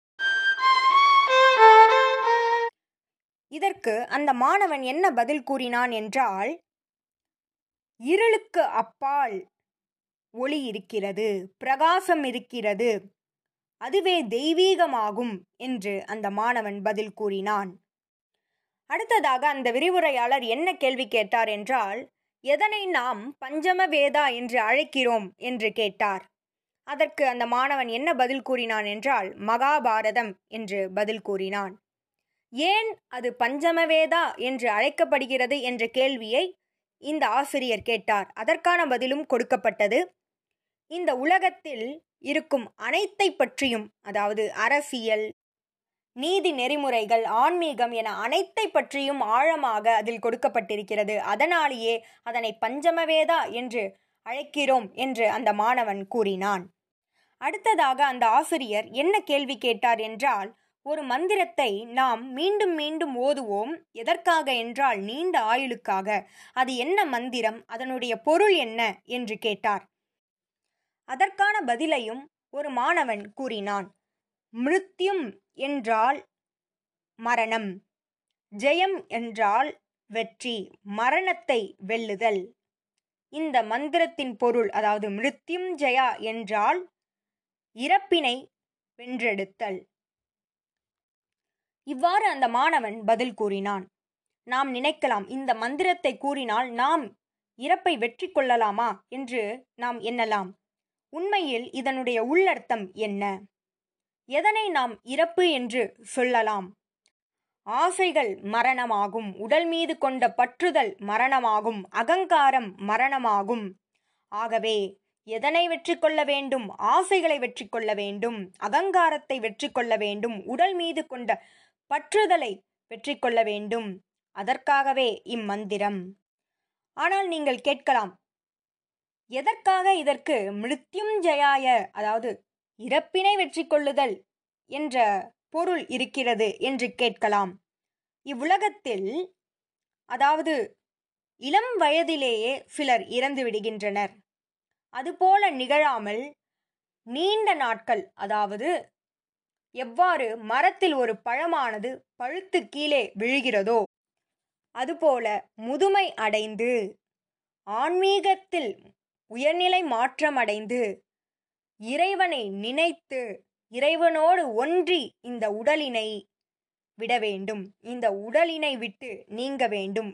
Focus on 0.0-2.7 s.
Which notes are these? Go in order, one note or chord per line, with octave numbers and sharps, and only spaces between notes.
G6
C6
C#6
C5
A4
C5
A#4